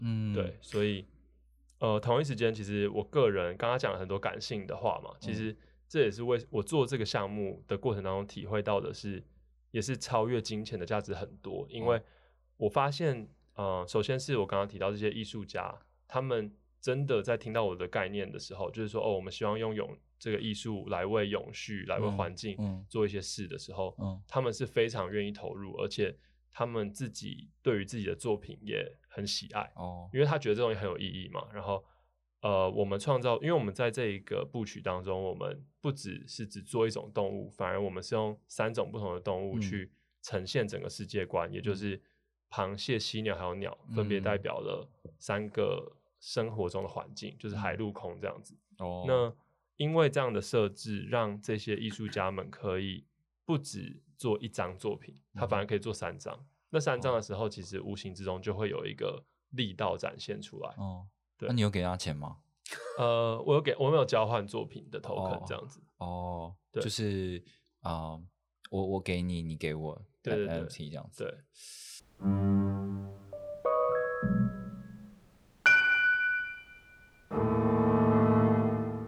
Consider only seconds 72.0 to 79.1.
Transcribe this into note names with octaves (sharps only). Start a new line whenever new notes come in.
G2
D5
B4 C#5 D#5 C#6 D#6
E6 G#6
A1 B2 F#3 G#3
F#6 D7
D#2 A2